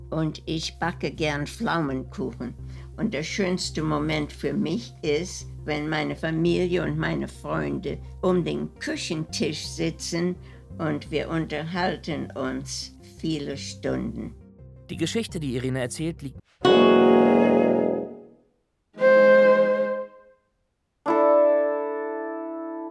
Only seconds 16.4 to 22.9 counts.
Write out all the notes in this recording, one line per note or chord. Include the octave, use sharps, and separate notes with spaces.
E1 F#3 A#3 F#4 G#4
G#3 C5
D4 E4 A4